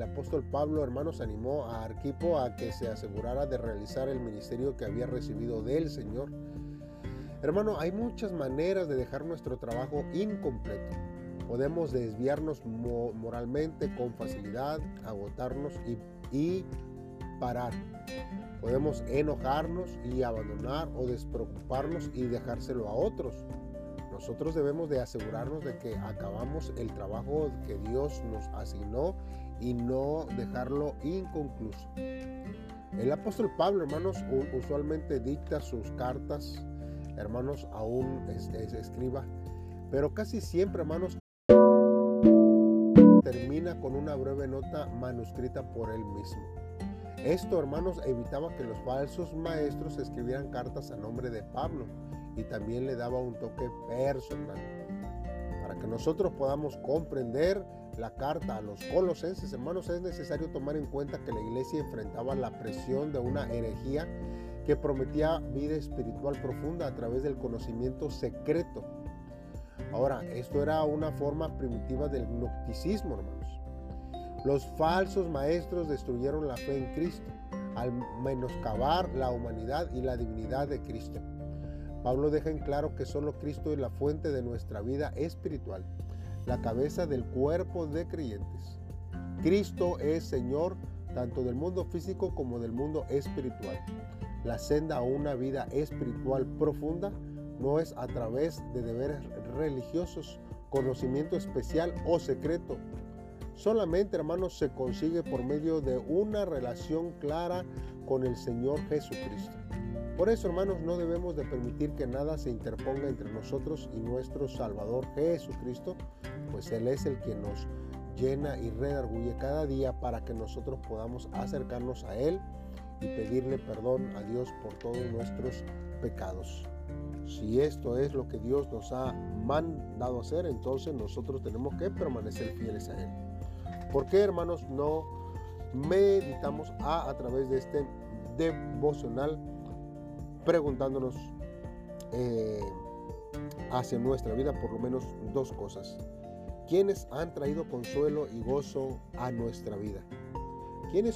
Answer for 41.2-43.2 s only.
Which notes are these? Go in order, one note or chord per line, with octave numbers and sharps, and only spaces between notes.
A3 F#4 B4 D5
A3 E4 D5
F#3 A3 D4 B4